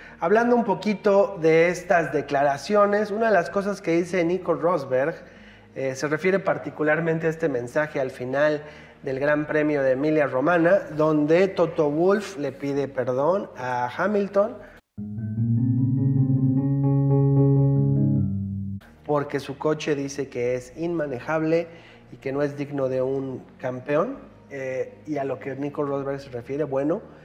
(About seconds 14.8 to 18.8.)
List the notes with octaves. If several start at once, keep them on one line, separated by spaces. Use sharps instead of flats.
G#2 G#3
A2 A3
A#2 A#3
C3 C4
C#3 C#4
C#3 C#4
C3 C4
C3 C4
C#3 C#4
C#3 C#4
C#3 C#4
C#3 C#4
C#3 C#4
G#2 G#3
G#2 G#3
G2 G3